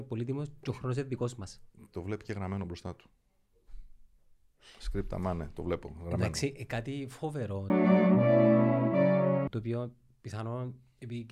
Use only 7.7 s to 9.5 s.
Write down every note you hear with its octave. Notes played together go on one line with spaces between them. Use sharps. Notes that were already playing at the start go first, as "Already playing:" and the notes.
Already playing: F#3 A3 D4
D5
B2 A3 C#4 E4 D5
C#3 F#3 C#4 D5